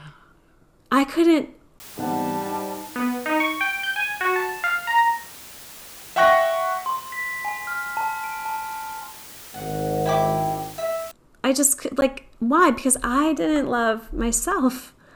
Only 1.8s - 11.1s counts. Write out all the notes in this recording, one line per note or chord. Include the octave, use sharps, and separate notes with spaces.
G#2 E3 G3 B3 C4 F#5 A5
D#4
B3
D#4
C#6
G5
G6
G#5
F#4
A5
F5
A#5
E5 F#5 G5 C#6 F#6 A#6
C6
B6
G#5
F6
A5
D7
A5
G#1 F#5
E4 G5 D6
E5